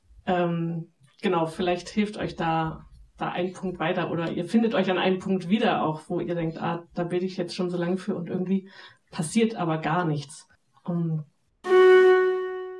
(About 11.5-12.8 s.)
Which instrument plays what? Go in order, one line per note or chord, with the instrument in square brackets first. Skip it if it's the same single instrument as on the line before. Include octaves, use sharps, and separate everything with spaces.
[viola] F#4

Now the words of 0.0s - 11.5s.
Ähm, genau, vielleicht hilft euch da, da ein Punkt weiter oder ihr findet euch an einem Punkt wieder auch, wo ihr denkt, ah, da bete ich jetzt schon so lange für und irgendwie passiert aber gar nichts. Um,